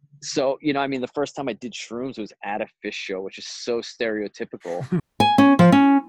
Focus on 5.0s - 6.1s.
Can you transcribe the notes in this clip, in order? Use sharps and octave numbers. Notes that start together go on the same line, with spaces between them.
G#5
C#4
F3
C#4